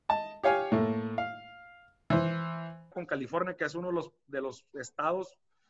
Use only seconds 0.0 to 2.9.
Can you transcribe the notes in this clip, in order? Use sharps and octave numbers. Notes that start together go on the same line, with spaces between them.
D#5 A5
G4 C#5 F5 G#5
A2 A3 A#3
F5
E3 C5